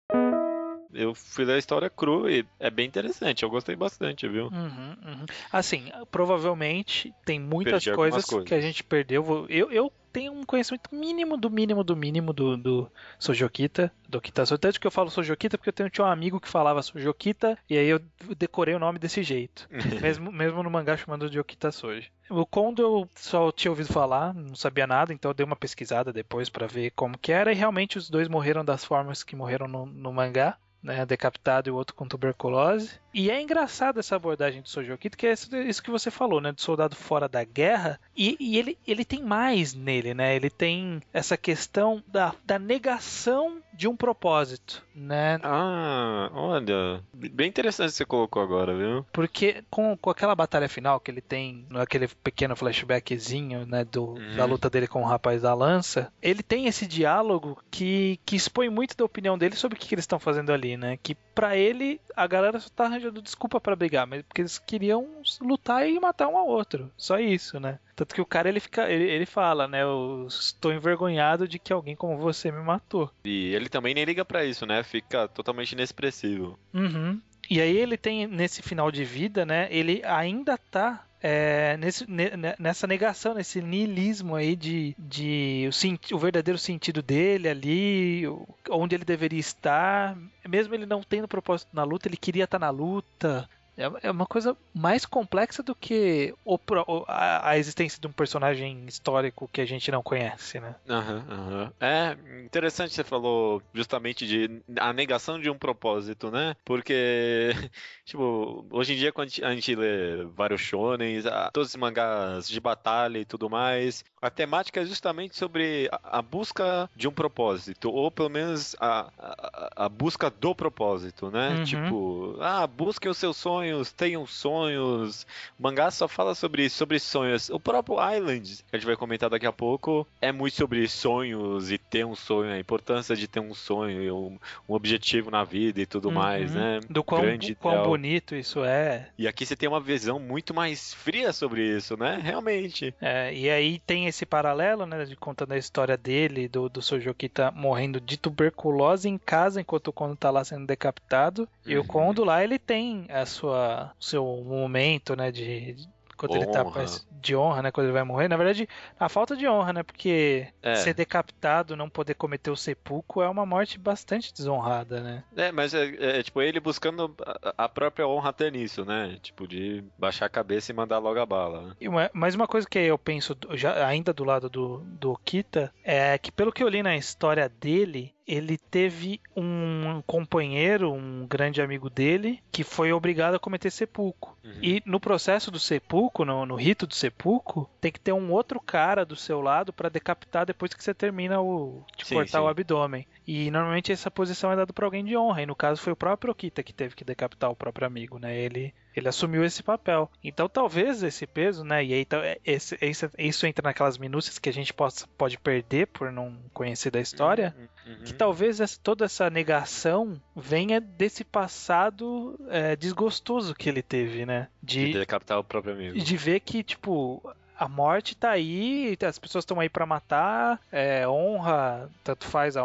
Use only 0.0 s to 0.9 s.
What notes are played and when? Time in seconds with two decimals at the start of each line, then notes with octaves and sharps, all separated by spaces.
0.10 B3 G#4 D#5
0.32 E4 D#5 E5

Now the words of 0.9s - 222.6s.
Eu fui ler a história crua e é bem interessante. Eu gostei bastante, viu? Uhum, uhum. Assim, provavelmente tem muitas coisas, coisas. que a gente perdeu. Eu, eu tenho um conhecimento mínimo do mínimo do mínimo do, do Sojokita, do Kitazo. Tanto que eu falo Sojokita porque eu tenho, tinha um amigo que falava Sojokita e aí eu decorei o nome desse jeito. mesmo, mesmo no mangá chamando de Okita Soji. O Kondo eu só tinha ouvido falar, não sabia nada, então eu dei uma pesquisada depois pra ver como que era e realmente os dois morreram das formas que morreram no, no mangá. Né, decapitado e o outro com tuberculose. E é engraçado essa abordagem do Soji Okita, que é isso, que você falou, né? Do soldado fora da guerra. E, e ele, ele tem mais nele, né? Ele tem essa questão da, da negação de um propósito, né? Ah, olha. Bem interessante você colocou agora, viu? Porque com, com aquela batalha final que ele tem, naquele pequeno flashbackzinho, né, do, Uhum. da luta dele com o rapaz da lança, ele tem esse diálogo que, que expõe muito da opinião dele sobre o que, que eles estão fazendo ali, né? Que pra ele, a galera só tá arranjando desculpa pra brigar, mas porque eles queriam lutar e matar um ao outro. Só isso, né? Tanto que o cara ele fica, ele, ele fala, né? Eu estou envergonhado de que alguém como você me matou. E ele também nem liga pra isso, né? Fica totalmente inexpressivo. Uhum. E aí ele tem nesse final de vida, né? Ele ainda tá é, nesse, ne- ne- nessa negação, nesse niilismo aí de, de o, o verdadeiro sentido dele ali, onde ele deveria estar. Mesmo ele não tendo propósito na luta, ele queria estar na luta. É é uma coisa mais complexa do que o a, a existência de um personagem histórico que a gente não conhece, né? Aham, aham. É, interessante você falou justamente de a negação de um propósito, né? Porque, tipo, hoje em dia quando a gente- lê vários shonens, todos esses mangás de batalha e tudo mais, a temática é justamente sobre a, a busca de um propósito, ou pelo menos a, a, a busca do propósito, né? Uhum. Tipo, ah, busquem os seus sonhos, tenham sonhos. O mangá só fala sobre isso, sobre sonhos. O próprio Island, que a gente vai comentar daqui a pouco, é muito sobre sonhos e ter um sonho, a importância de ter um sonho, e um, um objetivo na vida e tudo mais, Uhum. né? Do quão, Grande quão ideal. bonito isso é. E aqui você tem uma visão muito mais fria sobre isso, né? Realmente. É, e aí tem esse paralelo, né, de contando a história dele, do, do Sojo Okita morrendo de tuberculose em casa, enquanto o Kondo tá lá sendo decapitado. E o Uhum. Kondo lá, ele tem a sua, o seu momento, né, de... quando ele tá Honra. de honra, né? Quando ele vai morrer. Na verdade, a falta de honra, né? Porque É. ser decapitado, não poder cometer o sepulcro é uma morte bastante desonrada, né? É, mas é, é, tipo ele buscando a, a própria honra até nisso, né? Tipo, de baixar a cabeça e mandar logo a bala. né? E uma- mas uma coisa que eu penso, já, ainda do lado do, do Okita, é que pelo que eu li na história dele, ele teve um companheiro, um grande amigo dele, que foi obrigado a cometer sepulcro. Uhum. E no processo do sepulcro, no, no rito do sepulcro, tem que ter um outro cara do seu lado para decapitar depois que você termina o de Sim, cortar sim. o abdômen. E normalmente essa posição é dada para alguém de honra. E no caso foi o próprio Okita que teve que decapitar o próprio amigo, né? Ele ele assumiu esse papel. Então talvez esse peso, né? E aí tá- esse, esse- isso entra naquelas minúcias que a gente possa, pode perder por não conhecer da história. Uhum. Que talvez essa- toda essa negação venha desse passado é, desgostoso que ele teve, né? De De, decapitar o próprio amigo. de ver que, tipo, a morte tá aí, as pessoas estão aí pra matar, é, honra, tanto faz a